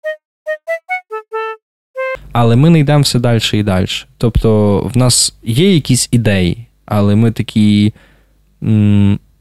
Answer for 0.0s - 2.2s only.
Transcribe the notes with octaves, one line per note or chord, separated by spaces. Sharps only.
D#5
D#5
E5
F#5
A4
A4
C5